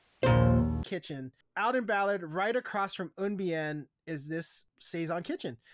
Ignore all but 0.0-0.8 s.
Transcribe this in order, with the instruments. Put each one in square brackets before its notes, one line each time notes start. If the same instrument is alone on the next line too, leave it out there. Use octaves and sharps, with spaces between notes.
[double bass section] A#1 D#2 [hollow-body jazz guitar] A#2 C5